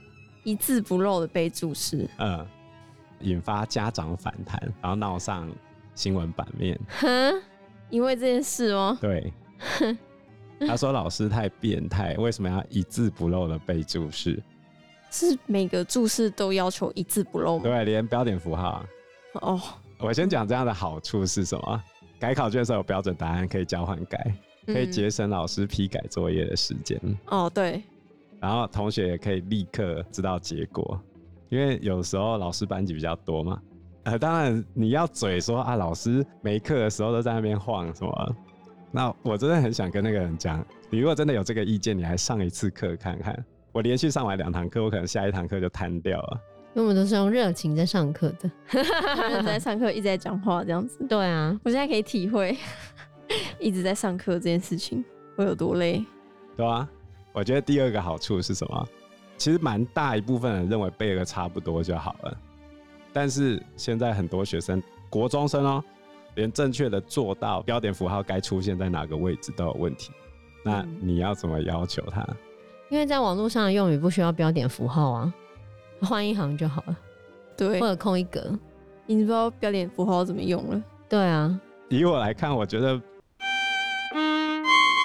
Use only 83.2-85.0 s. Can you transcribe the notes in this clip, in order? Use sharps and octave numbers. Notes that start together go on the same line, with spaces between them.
G5
D#4
C6 C#6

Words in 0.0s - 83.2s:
一字不漏的背注释，嗯，引发家长反弹，然后闹上新闻版面。哼，因为这件事哦？对。他说：“老师太变态，为什么要一字不漏的背注释？是每个注释都要求一字不漏吗？对，连标点符号。哦，我先讲这样的好处是什么？改考卷的时候有标准答案可以交换改，可以节省老师批改作业的时间。哦，对。然后同学也可以立刻知道结果，因为有时候老师班级比较多嘛。呃，当然你要嘴说啊，老师没课的时候都在那边晃什么。”那我真的很想跟那个人讲，你如果真的有这个意见，你还上一次课看看。我连续上完两堂课，我可能下一堂课就瘫掉了。因为我们都是用热情在上课的，在上课，一直在讲话这样子。对啊，我现在可以体会一直在上课这件事情会有多累。对啊，我觉得第二个好处是什么？其实蛮大一部分人认为背个差不多就好了，但是现在很多学生，国中生哦。连正确的做到标点符号该出现在哪个位置都有问题，那你要怎么要求他？因为在网络上的用语不需要标点符号啊，换一行就好了，对，或者空一格，你不知道标点符号怎么用了？对啊，以我来看，我觉得